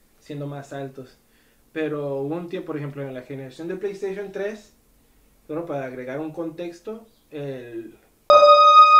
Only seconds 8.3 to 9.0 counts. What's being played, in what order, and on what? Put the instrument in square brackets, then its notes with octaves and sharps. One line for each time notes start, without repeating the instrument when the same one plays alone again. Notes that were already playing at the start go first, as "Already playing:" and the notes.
Already playing: [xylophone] D5 [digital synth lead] D#6